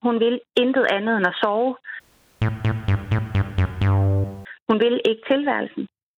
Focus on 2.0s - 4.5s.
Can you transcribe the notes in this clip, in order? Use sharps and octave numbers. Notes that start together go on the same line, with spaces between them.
A2
A2
G2
A2
G2
F#2
G2